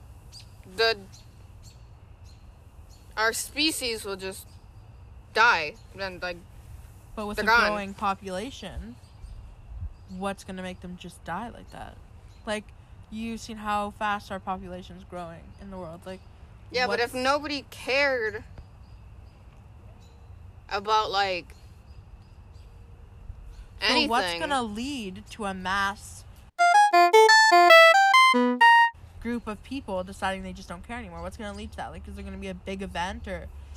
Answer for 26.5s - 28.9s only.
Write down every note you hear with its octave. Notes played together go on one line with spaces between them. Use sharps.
F5
G#5
F4
A4
A5
F4
E5
G5
C6
B3
A#5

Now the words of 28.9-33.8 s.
group of people deciding they just don't care anymore? What's gonna lead to that? Like, is there gonna be a big event or?